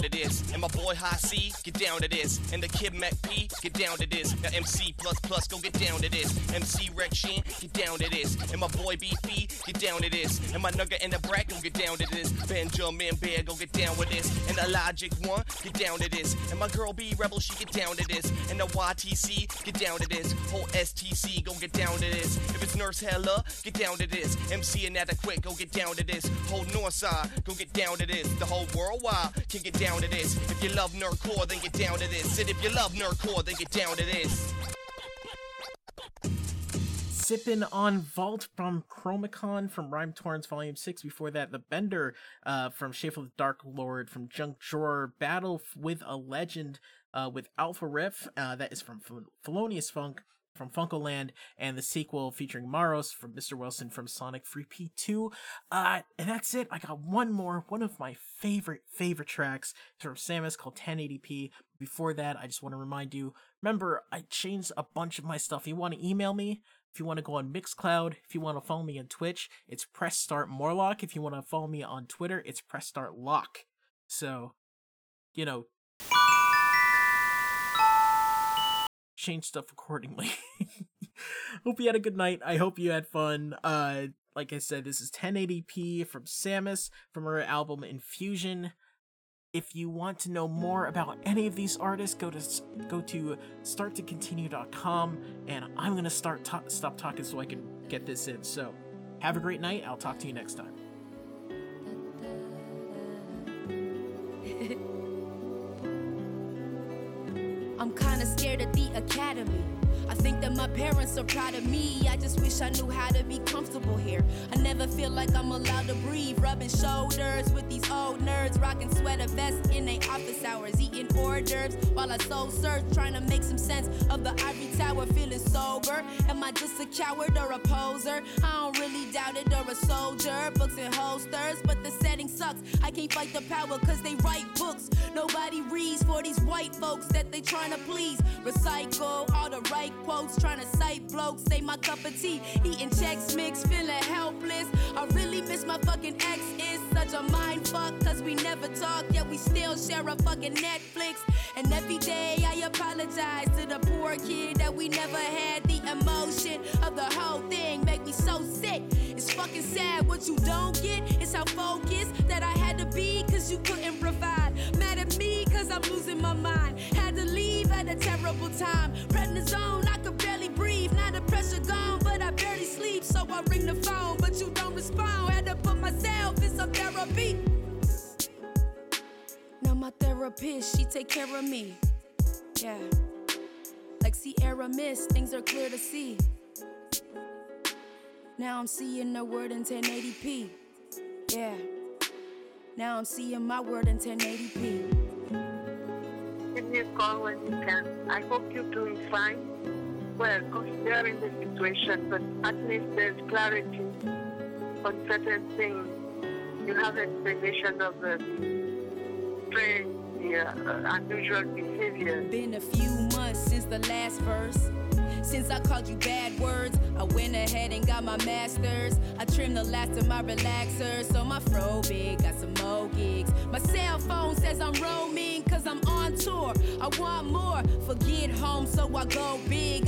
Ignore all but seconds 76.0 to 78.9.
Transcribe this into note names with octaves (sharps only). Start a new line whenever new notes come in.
B5 D6 F#6 D7
E7
D7
A6
B6
A6
A5 E6
F#7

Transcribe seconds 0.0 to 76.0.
down to this. And my boy High C, get down to this. And the kid Mac P, get down to this. Now MC plus plus gon' get down to this. MC Rex Shin, get down to this. And my boy BP, get down to this. And my nugget and the brat gon' get down to this. Benjamin Bear gon' get down with this. And the Logic One, get down to this. And my girl B Rebel, she get down to this. And the YTC, get down to this. Whole STC gon' get down to this. If it's Nurse Hella, get down to this. MC Inadequate, go get down to this. Whole Northside, go get down to this. The whole worldwide can get down to this. If you love nerdcore, then get down to this. And if you love nerdcore, then get down to this. Sippin' on Vault from Chromicon from Rhyme Torrents Volume 6. Before that, The Bender uh, from Schaffer the Darklord from Junk Drawer. Battle with a Legend uh, with Alpha Riff. Uh, that is from Fel- Felonious Funk from Funkoland. And the sequel featuring Maros from Mr. Wilson from Sonic Free P2. Uh, and that's it. I got one more. One of my favorite, favorite tracks from Sammus called 1080p. Before that, I just want to remind you, remember, I changed a bunch of my stuff. If you want to email me, if you want to go on Mixcloud, if you want to follow me on Twitch, it's Press Start Morlock. If you want to follow me on Twitter, it's Press Start Lock. So, you know,